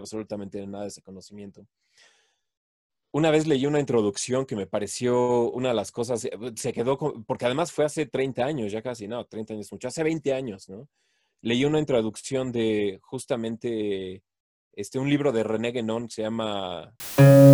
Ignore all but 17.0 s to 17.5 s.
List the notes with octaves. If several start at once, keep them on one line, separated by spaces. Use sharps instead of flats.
C#3